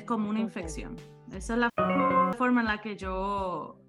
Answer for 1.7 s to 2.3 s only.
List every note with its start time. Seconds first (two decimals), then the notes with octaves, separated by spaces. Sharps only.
1.78 F#3 D#5
1.90 C#5
1.95 C#4 C5
2.10 F#3 C5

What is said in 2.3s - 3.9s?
forma en la que yo,